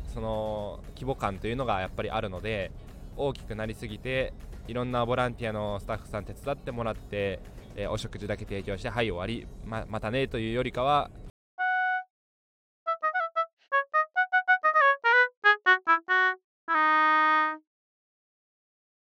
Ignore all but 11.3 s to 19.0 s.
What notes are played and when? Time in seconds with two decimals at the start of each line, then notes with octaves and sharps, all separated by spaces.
11.59 F#5
12.87 E5
13.03 D#5
13.14 F#5
13.20 E5
13.36 E5
13.73 C#5
13.94 D#5
14.17 F#5
14.33 F#5
14.49 F#5
14.64 D#5
14.75 D#5
14.81 C#5
15.05 A#4
15.13 B4
15.45 G#4
15.67 F#4
15.88 E4
16.10 F#4
16.69 E4
16.74 D#4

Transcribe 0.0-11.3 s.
その規模感というのがやっぱりあるので大きくなりすぎていろんなボランティアのスタッフさん手伝ってもらって、えー、お食事だけ提供してはい終わりままたねというよりかは